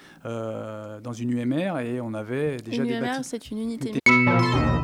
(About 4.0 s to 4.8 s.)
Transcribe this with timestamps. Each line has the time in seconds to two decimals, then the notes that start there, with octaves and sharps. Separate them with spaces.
4.06 B2 B5 E6 C#7
4.26 A#2 F3
4.39 A4 C6
4.52 A#1 D#2 D#5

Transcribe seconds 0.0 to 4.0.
euh, dans une UMR, et on avait déjà Une des UMR, c'est une unité unité